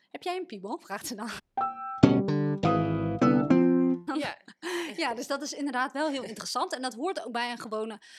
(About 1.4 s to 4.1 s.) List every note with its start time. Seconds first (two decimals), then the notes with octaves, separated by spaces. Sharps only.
1.57 G5 E6
2.03 D1 B2 G3 C#4
2.28 D3
2.63 G#1 E3 B4 F5 D#6
3.21 C2 D3 B3 E6
3.50 F3 C4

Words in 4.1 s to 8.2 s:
Ja. ja, dus dat is inderdaad wel heel interessant. En dat hoort ook bij een gewone